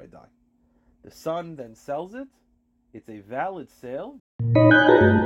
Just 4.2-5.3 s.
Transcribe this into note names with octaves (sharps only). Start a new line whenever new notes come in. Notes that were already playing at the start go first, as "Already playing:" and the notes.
A#2
D#4 C#5 D#5 B5
G#5 F#6 G6
F4 F#4 G#4 B4 A5 A#5
G2 A3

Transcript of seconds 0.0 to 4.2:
I die." The son then sells it. It's a valid sale.